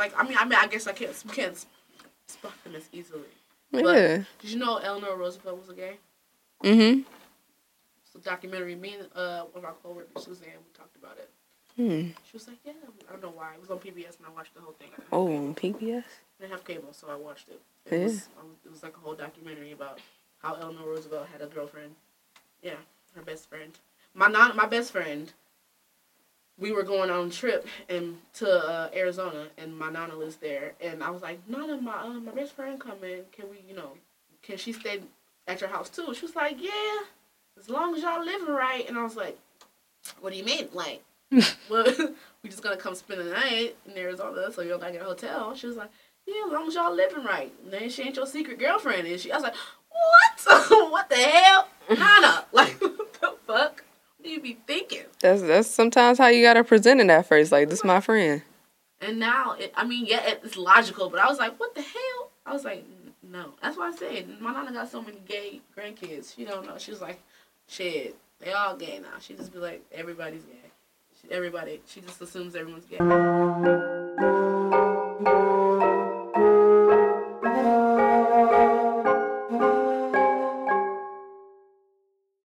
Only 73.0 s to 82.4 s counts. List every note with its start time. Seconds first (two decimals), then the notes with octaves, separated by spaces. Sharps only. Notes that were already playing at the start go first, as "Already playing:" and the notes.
Already playing: F3
73.09 C5 F5 C6
73.63 D4 F4 C5
74.18 G3 D4 F4 C5
74.72 G#4 C5 G5 A#5
75.18 G#3
75.26 G3 G#4 C5 G5 A#5
75.80 F4 A#4 F5 A#5
76.34 G#3 F4 A#4 F5 A#5
76.88 G4 A#4 D5 F5 A#5
77.42 A#3 G4 A#4 D5 F5 A#5
77.53 C4
77.62 A#3
77.96 G#4 C5 F5 G#5
78.51 G#4 C5 F5 G#5
79.05 D4 G#4 C5 G5 C6
79.49 A#3
79.59 C4 D4 G#4 C5 G5 C6
80.14 G4 D5 G#5
80.67 G4 D5 G#5